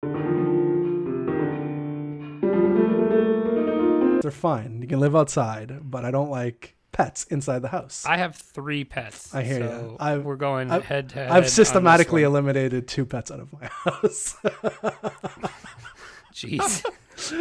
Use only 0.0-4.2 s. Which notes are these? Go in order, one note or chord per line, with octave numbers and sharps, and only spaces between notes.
D3
D#3
F3
F3
C3
D#3
D3
G3
F3
G3
A3
A#3
A3
A3
A#3
D#4
D#4
F4
C4